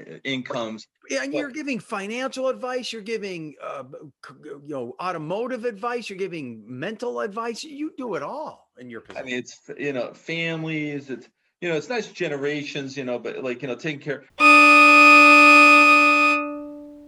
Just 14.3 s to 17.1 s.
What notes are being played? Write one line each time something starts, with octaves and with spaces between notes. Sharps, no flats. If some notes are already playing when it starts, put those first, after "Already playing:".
D4 D#6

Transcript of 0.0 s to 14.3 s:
incomes. Yeah, and you're giving financial advice. You're giving, uh, you know, automotive advice. You're giving mental advice. You do it all in your position. I mean, it's you know, families. It's you know, it's nice generations. You know, but like you know, taking care.